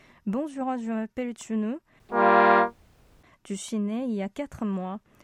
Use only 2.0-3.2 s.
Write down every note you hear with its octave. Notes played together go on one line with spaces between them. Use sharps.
G3 A#3 F4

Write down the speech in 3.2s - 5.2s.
Je suis née il y a quatre mois.